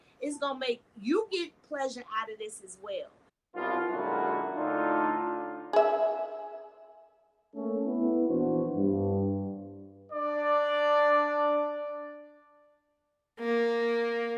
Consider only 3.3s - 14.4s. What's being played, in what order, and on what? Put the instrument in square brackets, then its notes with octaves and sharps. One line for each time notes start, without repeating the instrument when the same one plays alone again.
[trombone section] C2 F#2 B2 B3 F4
F#2 A#2 D3 G#3 E4 F#4
A2 D3 D4 D#4 F4
[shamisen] G#4 E5
[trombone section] A3 A#3 C#4 A4
B3 E4
A#1 E3 D4 F#4 C5
G2
[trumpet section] D4 D5
[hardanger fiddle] A#3